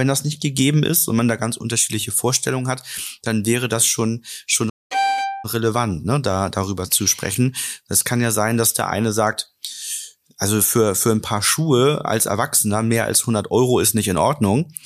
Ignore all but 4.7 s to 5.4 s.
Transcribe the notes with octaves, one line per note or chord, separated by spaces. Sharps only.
G5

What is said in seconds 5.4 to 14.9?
relevant, ne, da, darüber zu sprechen. Das kann ja sein, dass der eine sagt, also für, für ein paar Schuhe als Erwachsener mehr als 100 Euro ist nicht in Ordnung.